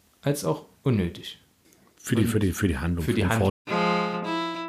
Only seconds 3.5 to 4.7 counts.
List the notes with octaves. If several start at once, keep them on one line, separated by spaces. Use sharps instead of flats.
F3 G#3
E4